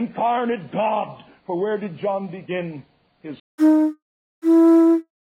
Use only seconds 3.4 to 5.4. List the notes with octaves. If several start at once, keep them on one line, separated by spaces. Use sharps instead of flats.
D#4
E4